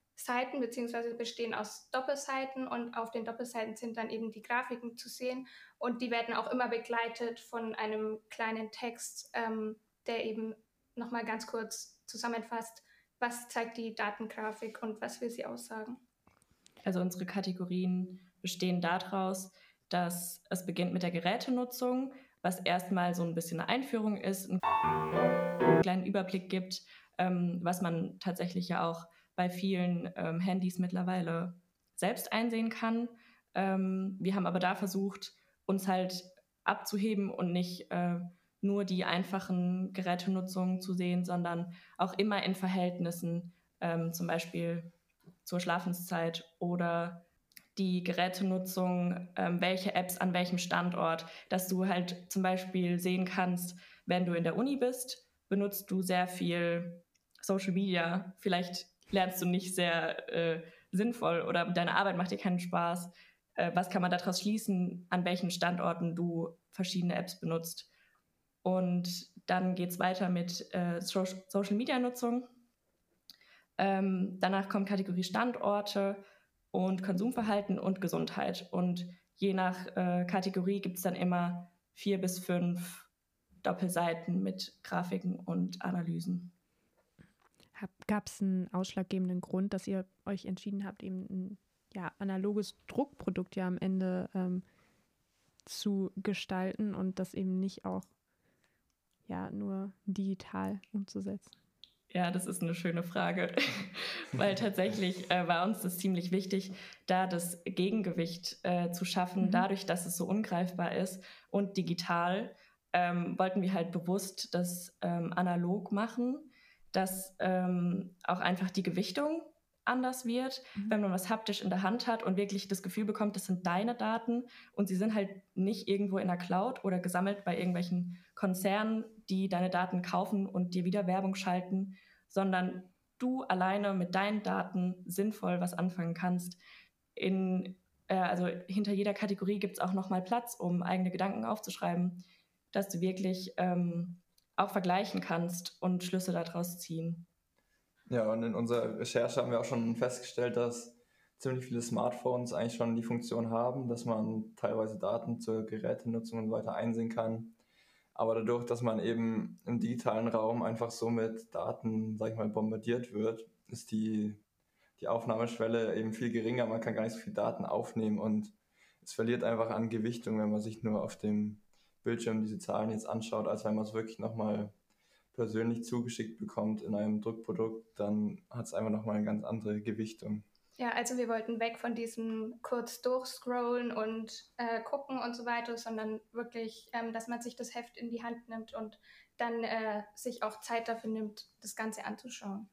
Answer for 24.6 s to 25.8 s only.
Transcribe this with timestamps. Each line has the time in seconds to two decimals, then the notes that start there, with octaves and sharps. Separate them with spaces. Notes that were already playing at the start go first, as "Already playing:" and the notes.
24.63 A5 A#5 C#6
24.83 D#2 D6
25.12 F3 B3 D5
25.60 C3 D#3 E3 F#3 G3 B3